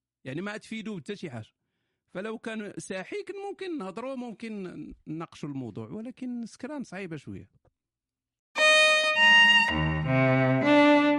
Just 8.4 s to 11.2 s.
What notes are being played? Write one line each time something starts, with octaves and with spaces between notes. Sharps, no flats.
D#5
A#5
D#2
C3
D4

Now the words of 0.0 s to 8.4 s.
يعني ما تفيدو حتى شي حاجة. فلو كان ساحي كان ممكن نهضروا ممكن نناقشوا الموضوع ولكن سكران صعيبة شوية.